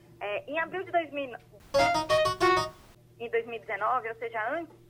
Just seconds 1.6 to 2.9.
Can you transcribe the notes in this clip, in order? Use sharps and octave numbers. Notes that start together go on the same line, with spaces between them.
C#4
D#4 F5
D#4
F#4 D#5
F#4
F4 F#4
D#4